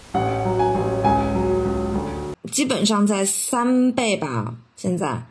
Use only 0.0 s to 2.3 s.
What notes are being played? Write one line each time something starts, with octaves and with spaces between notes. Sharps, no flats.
A1 F#5
F#3
G#5
A1
C#2 G#5
F#3
C#2
D2